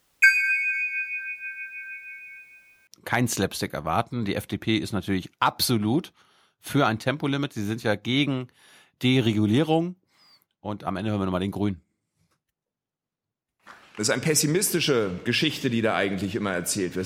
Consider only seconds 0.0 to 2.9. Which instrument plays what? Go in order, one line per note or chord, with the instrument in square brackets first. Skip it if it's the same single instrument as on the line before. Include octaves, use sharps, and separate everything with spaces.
[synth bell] G6 C#7 D#7